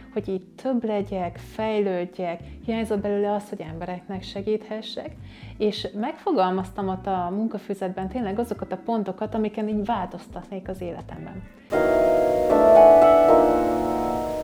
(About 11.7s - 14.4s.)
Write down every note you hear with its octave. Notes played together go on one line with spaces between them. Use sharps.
D#3 F#3 B3 E4 D#5 F5
E3 A3 D4 D5 E5
F#5 G#5
E5 F#5
A#2 F3 A#3 D#4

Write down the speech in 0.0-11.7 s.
hogy így több legyek, fejlődjek, hiányzott belőle az, hogy embereknek segíthessek, és megfogalmaztam ott a munkafüzetben tényleg azokat a pontokat, amiken így változtatnék az életemben.